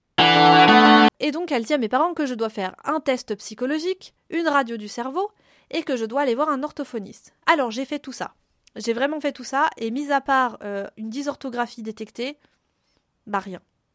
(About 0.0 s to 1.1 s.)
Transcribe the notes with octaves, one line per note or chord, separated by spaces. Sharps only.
D3 E3
D3
F#4
A3 B3
D3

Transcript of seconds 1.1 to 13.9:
Et donc elle dit à mes parents que je dois faire un test psychologique, une radio du cerveau et que je dois aller voir un orthophoniste. Alors j'ai fait tout ça. J'ai vraiment fait tout ça, et mis à part euh, une dysorthographie détectée, bah rien.